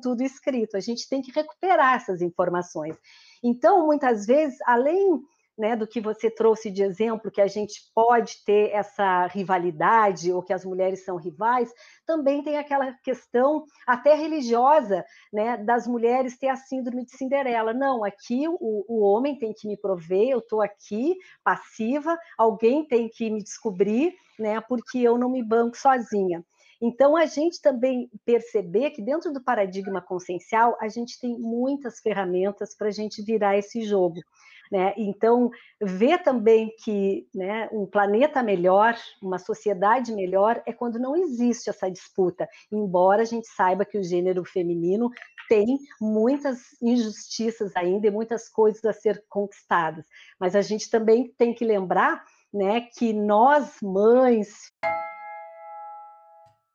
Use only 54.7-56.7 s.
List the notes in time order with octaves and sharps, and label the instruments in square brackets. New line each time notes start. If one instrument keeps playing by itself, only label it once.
[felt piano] E5 G#5 C7